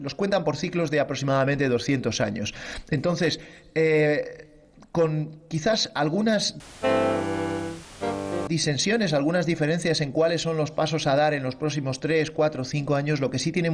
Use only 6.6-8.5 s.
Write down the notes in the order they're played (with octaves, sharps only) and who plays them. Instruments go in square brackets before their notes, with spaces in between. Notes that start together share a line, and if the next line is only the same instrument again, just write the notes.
[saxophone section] G2 E3 A3 C4
G2 D3 G3 A#3
F3